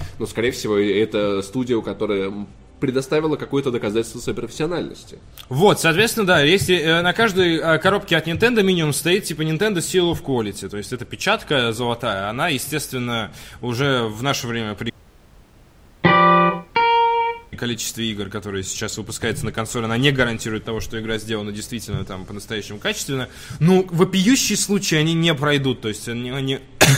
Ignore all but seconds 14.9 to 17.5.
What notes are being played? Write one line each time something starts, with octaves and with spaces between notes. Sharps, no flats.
F3 G4 B4 D5
A#4